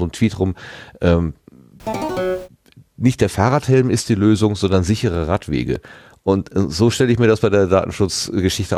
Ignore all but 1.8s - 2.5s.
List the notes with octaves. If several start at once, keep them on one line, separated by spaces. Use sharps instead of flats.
A3
G3
D#4
F#4
F#3